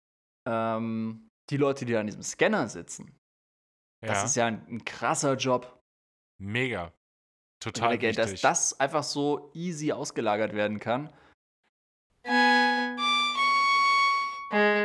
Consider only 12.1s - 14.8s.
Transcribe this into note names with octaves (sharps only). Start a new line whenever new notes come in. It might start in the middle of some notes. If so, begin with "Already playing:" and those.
B3 G#5
D6
C#6
G#3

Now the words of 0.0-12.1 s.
ähm, die Leute, die da an diesem Scanner sitzen, das ja. ist ja ein, ein, krasser Job. Mega. Total Geld, Dass das einfach so easy ausgelagert werden kann,